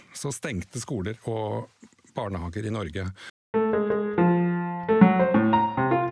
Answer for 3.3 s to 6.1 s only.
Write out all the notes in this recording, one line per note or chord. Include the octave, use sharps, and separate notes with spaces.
A3
G#3
G#3
F3
A3
F#3
C5
A2
A#5
C3
F4